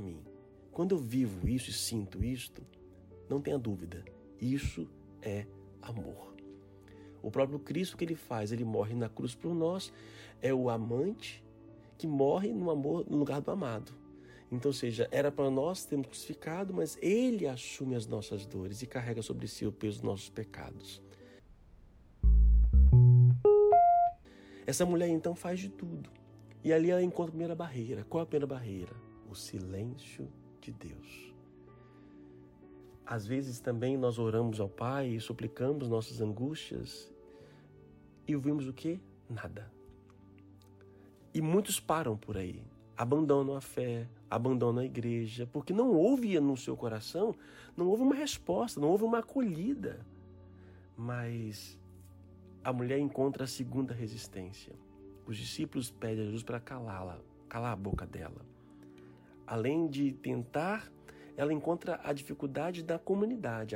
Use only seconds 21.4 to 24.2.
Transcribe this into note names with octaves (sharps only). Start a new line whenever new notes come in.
A1
C2
B2
G#4
F5